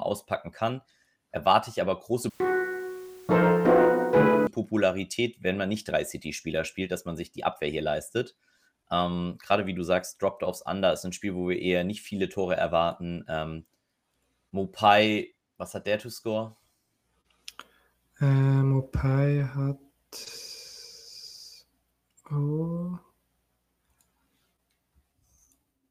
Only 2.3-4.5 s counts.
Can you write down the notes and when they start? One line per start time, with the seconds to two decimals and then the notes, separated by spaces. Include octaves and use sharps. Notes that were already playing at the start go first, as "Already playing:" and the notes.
2.40 F#4
3.29 F3 D#4 A4 A#4 C5
3.65 B3 C4 D#4 F4 F#4
4.13 D3 A3 E4 G#4 B4